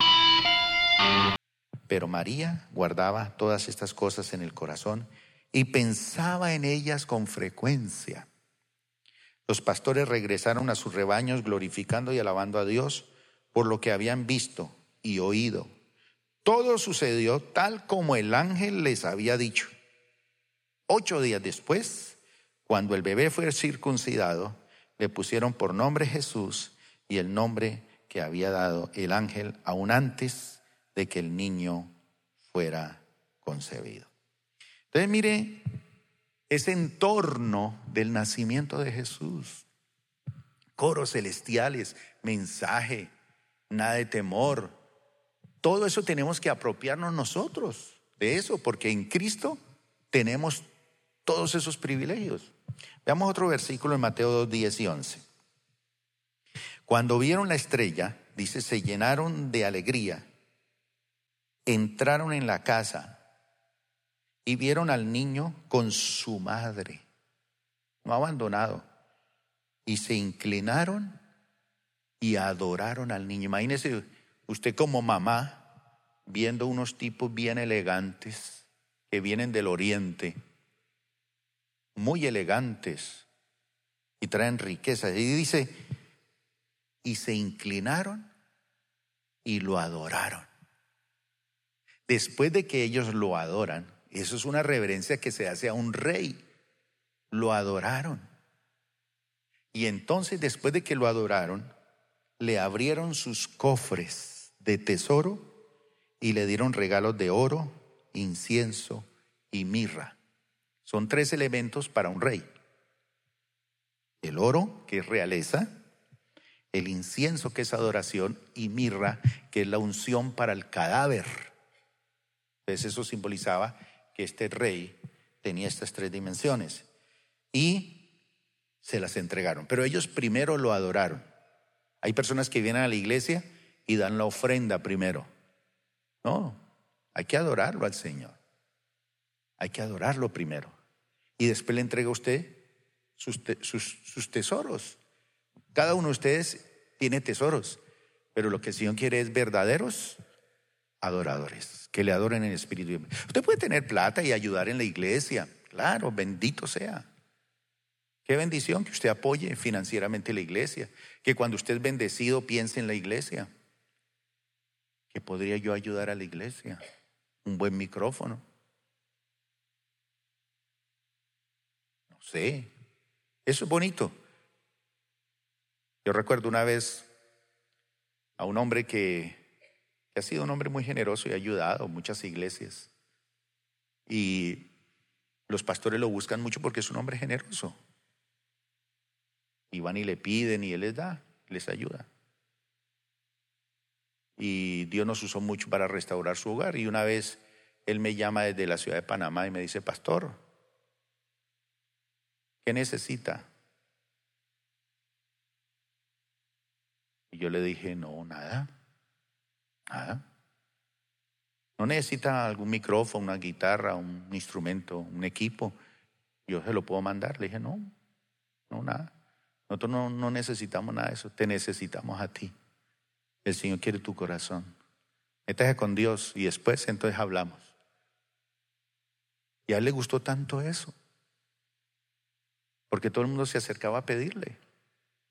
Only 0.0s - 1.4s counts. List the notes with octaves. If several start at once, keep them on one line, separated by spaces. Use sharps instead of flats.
B1 E4
F5
G2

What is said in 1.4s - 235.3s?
Pero María guardaba todas estas cosas en el corazón y pensaba en ellas con frecuencia. Los pastores regresaron a sus rebaños glorificando y alabando a Dios por lo que habían visto y oído. Todo sucedió tal como el ángel les había dicho. Ocho días después, cuando el bebé fue circuncidado, le pusieron por nombre Jesús y el nombre que había dado el ángel aún antes de que el niño fuera concebido. Entonces mire ese entorno del nacimiento de Jesús. Coros celestiales, mensaje, nada de temor. Todo eso tenemos que apropiarnos nosotros de eso, porque en Cristo tenemos todos esos privilegios. Veamos otro versículo en Mateo 2, 10 y 11. Cuando vieron la estrella, dice, se llenaron de alegría, entraron en la casa y vieron al niño con su madre, no abandonado, y se inclinaron y adoraron al niño. Imagínese usted como mamá viendo unos tipos bien elegantes que vienen del oriente muy elegantes y traen riquezas. Y dice, y se inclinaron y lo adoraron. Después de que ellos lo adoran, eso es una reverencia que se hace a un rey, lo adoraron. Y entonces después de que lo adoraron, le abrieron sus cofres de tesoro y le dieron regalos de oro, incienso y mirra. Son tres elementos para un rey. El oro, que es realeza, el incienso, que es adoración, y mirra, que es la unción para el cadáver. Entonces eso simbolizaba que este rey tenía estas tres dimensiones y se las entregaron. Pero ellos primero lo adoraron. Hay personas que vienen a la iglesia y dan la ofrenda primero. No, hay que adorarlo al Señor. Hay que adorarlo primero. Y después le entrega a usted sus, sus tesoros. Cada uno de ustedes tiene tesoros, pero lo que el Señor quiere es verdaderos adoradores, que le adoren en espíritu. Usted puede tener plata y ayudar en la iglesia, claro, bendito sea. Qué bendición que usted apoye financieramente la iglesia, que cuando usted es bendecido piense en la iglesia. Que podría yo ayudar a la iglesia? Un buen micrófono. No sé. Eso es bonito. Yo recuerdo una vez a un hombre que ha sido un hombre muy generoso y ha ayudado a muchas iglesias. Y los pastores lo buscan mucho porque es un hombre generoso. Y van y le piden y él les da, les ayuda. Y Dios nos usó mucho para restaurar su hogar. Y una vez él me llama desde la ciudad de Panamá y me dice, pastor, ¿qué necesita? Y yo le dije, no, nada. Nada. No necesita algún micrófono, una guitarra, un instrumento, un equipo. Yo se lo puedo mandar. Le dije, no, no, nada. Nosotros no, no necesitamos nada de eso. Te necesitamos a ti. El Señor quiere tu corazón. Métase con Dios y después entonces hablamos. Y a él le gustó tanto eso. Porque todo el mundo se acercaba a pedirle.